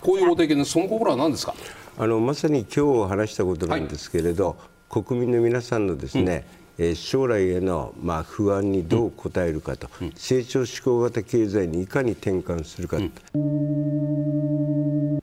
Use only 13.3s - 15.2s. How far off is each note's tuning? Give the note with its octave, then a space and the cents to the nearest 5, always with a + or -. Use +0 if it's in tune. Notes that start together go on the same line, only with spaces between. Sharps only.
D3 -15 D#4 -45